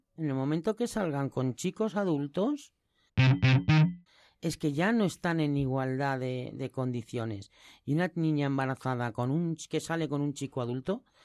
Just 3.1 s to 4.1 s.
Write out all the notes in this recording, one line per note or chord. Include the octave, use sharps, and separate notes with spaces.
C3
C3
D#3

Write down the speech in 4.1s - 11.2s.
es que ya no están en igualdad de, de condiciones. Y una niña embarazada con un que sale con un chico adulto,